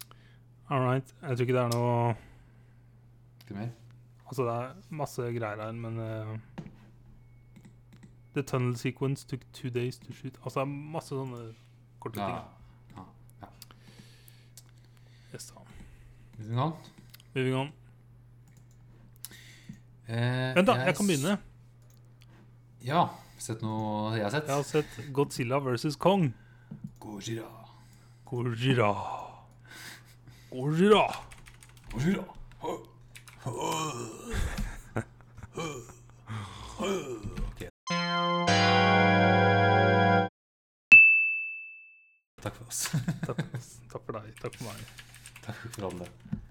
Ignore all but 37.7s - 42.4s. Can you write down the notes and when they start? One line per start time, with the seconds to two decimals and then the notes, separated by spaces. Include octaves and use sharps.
37.87 F3 C6
38.47 G#2 F#3 B4 F5 G5 G#6
40.92 E7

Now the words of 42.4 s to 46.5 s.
takk for oss. Takk, takk for deg. Takk for meg. Takk for alle.